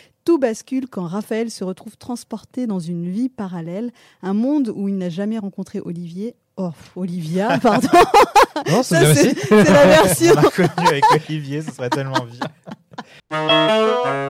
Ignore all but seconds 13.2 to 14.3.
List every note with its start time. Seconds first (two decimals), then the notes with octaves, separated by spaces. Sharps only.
13.32 D#3
13.49 D#3 E5
13.67 A3
13.86 B3
14.04 C#3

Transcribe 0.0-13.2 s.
Tout bascule quand Raphaël se retrouve transporté dans une vie parallèle, un monde où il n'a jamais rencontré Olivier. Oh, Olivia, pardon. Non, c'est Ça, la version. On connu avec Olivier, ce serait tellement bien.